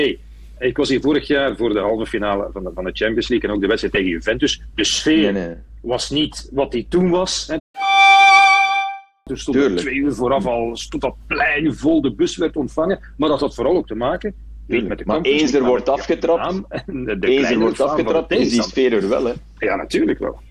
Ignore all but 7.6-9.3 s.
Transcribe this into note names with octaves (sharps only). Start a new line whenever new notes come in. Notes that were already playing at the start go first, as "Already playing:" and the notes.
G5 D6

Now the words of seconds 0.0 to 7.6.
Okay. Ik was hier vorig jaar voor de halve finale van de, van de Champions League en ook de wedstrijd tegen Juventus. De sfeer nee, nee. was niet wat die toen was. Hè.